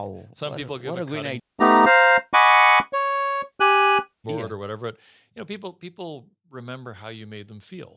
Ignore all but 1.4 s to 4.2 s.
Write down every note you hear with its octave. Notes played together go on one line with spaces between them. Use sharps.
A3 B3 D#4 G4 A#5
C5 F5 A#5
D#5 F#5 G#5 B5 C#6 D6
C#5
G4 G#5 F#6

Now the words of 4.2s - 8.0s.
board or whatever. But you know, people people remember how you made them feel.